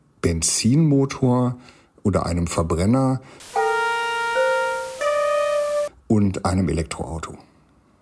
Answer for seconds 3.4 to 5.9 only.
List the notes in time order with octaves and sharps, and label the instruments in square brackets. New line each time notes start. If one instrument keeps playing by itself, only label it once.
[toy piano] A4 G5 [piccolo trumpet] A#4
[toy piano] C5
[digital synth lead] D5 [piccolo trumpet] D#5